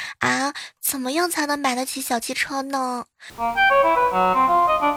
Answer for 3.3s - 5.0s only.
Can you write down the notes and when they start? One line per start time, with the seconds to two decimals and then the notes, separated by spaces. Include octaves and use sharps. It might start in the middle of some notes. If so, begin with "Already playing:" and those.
3.39 A#3
3.56 G5
3.71 C#5
3.84 E4
3.96 B4
4.13 F#3
4.34 C4
4.48 F4
4.68 D#5
4.82 D4